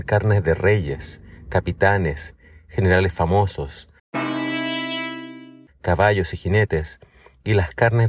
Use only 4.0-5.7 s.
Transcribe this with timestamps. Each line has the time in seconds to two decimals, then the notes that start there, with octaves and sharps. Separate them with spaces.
4.14 C3 D#4 E4 E5